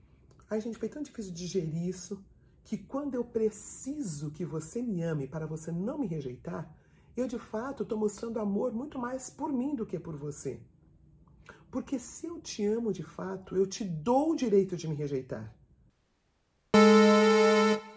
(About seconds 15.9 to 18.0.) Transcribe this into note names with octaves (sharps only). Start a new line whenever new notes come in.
G#3 A4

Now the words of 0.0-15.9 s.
Ai, gente, foi tão difícil de digerir isso que quando eu preciso que você me ame para você não me rejeitar, eu de fato estou mostrando amor muito mais por mim do que por você. Porque se eu te amo de fato, eu te dou o direito de me rejeitar.